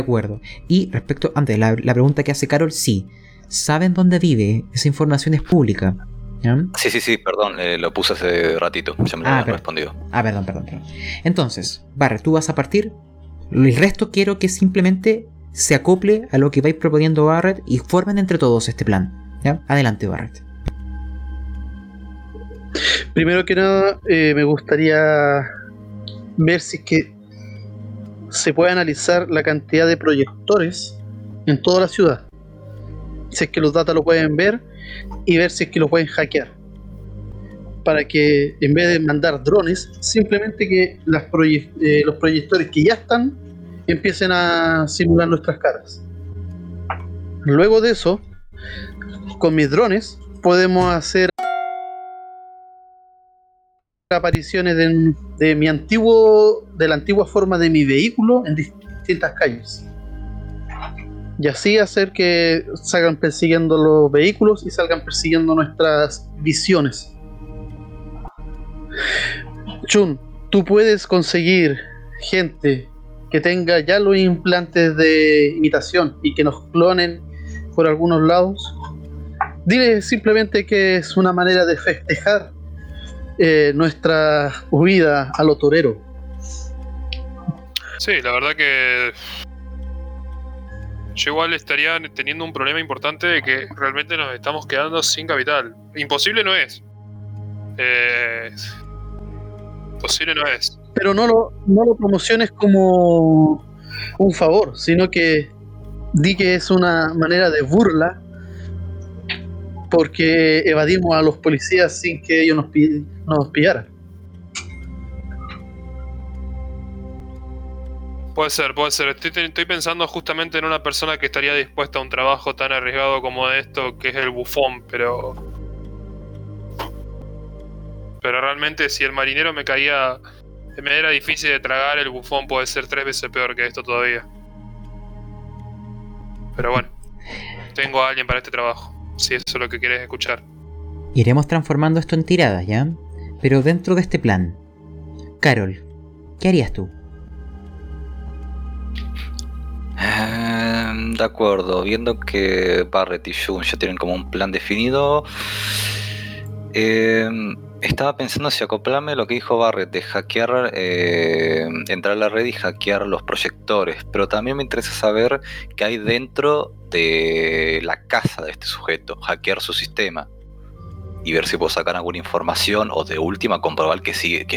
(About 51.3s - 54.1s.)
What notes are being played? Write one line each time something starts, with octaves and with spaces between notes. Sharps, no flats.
F#4 F5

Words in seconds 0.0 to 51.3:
acuerdo. Y respecto, antes, la, la pregunta que hace Carol, sí. ¿Saben dónde vive? Esa información es pública. ¿Ya? Sí, sí, sí, perdón, eh, lo puse hace ratito, ya me lo Ah, habían respondido. Ah, perdón, perdón, perdón. Entonces, Barret, tú vas a partir. El resto quiero que simplemente se acople a lo que vais proponiendo Barret y formen entre todos este plan. ¿ya? Adelante, Barret. Primero que nada, eh, me gustaría ver si es que se puede analizar la cantidad de proyectores en toda la ciudad. Si es que los datos lo pueden ver y ver si es que lo pueden hackear. Para que en vez de mandar drones, simplemente que las eh, los proyectores que ya están empiecen a simular nuestras caras. Luego de eso, con mis drones podemos hacer